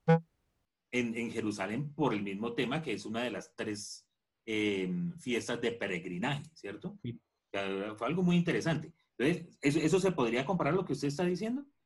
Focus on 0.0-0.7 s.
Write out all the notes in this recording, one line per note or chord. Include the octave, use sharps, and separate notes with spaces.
E3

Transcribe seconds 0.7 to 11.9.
en, en Jerusalén por el mismo tema, que es una de las tres eh, fiestas de peregrinaje, ¿cierto? Sí. Fue algo muy interesante. Entonces, ¿eso, ¿eso, se podría comparar a lo que usted está diciendo?